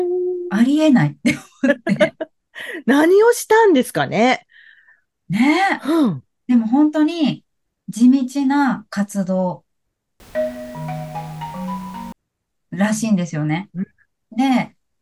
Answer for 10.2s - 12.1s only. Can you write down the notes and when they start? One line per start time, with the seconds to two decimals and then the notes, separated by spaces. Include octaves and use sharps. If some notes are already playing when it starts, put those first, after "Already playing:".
10.35 B3 D#5
10.75 D#3
10.88 F#5
11.15 D#3 G#5
11.41 A#5
11.54 F#3
11.68 B5
11.94 A#3 A#5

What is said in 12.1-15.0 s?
らしいんですよねうん。で、